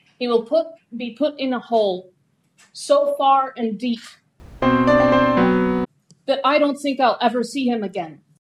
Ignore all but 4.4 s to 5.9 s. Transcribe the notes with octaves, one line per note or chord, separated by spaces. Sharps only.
B2 C4 C5
D4 D5
C4
C4 C5
F#3 B3 B4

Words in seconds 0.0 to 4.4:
he will put, be put in a hole so far and deep